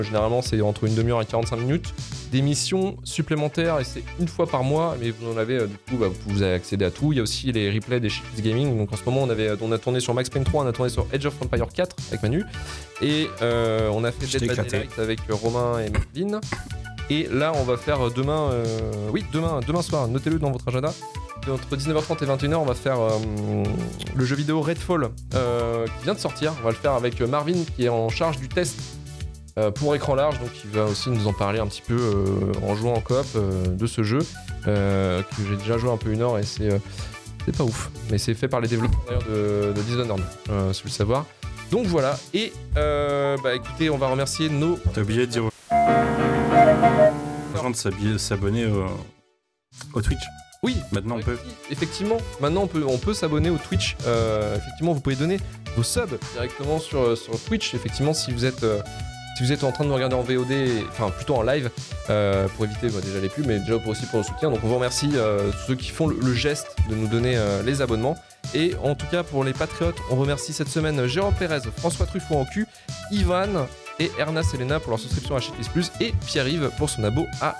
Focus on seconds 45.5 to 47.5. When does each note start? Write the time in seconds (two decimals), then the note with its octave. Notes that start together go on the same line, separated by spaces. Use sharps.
45.71 D2 F5
45.86 C3 D#3 A#3 D#4
46.02 D2
46.18 C3 D#3 A#3 D#4
46.34 D2
46.50 C3 D#3 A#3 D#4 F5
46.66 D2 D#5
46.82 C3 D#3 A#3 D#4 F5
46.98 D3 D#5